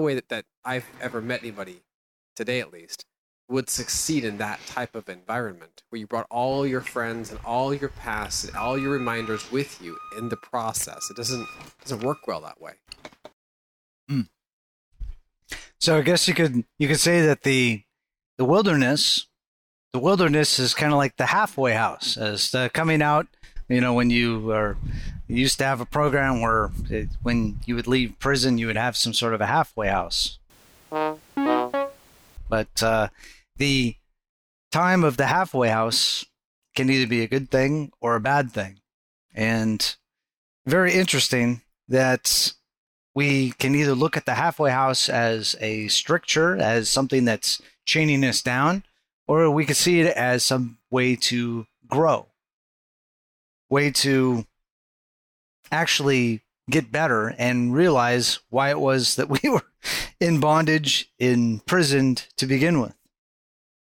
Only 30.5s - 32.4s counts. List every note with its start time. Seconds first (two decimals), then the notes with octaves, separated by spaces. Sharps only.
30.92 D#3
31.37 C#4
31.46 B2 D#4
31.74 C#4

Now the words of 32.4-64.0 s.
But uh, the time of the halfway house can either be a good thing or a bad thing. And very interesting that we can either look at the halfway house as a stricture, as something that's chaining us down, or we could see it as some way to grow, way to actually get better and realize why it was that we were in bondage, imprisoned to begin with.